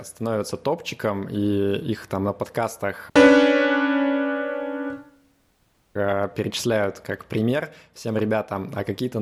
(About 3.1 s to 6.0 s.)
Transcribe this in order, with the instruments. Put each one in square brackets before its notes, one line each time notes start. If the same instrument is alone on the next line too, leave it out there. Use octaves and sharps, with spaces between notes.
[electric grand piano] C#4 D4 B4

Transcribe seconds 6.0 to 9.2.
uh, перечисляют как пример всем ребятам, а какие-то,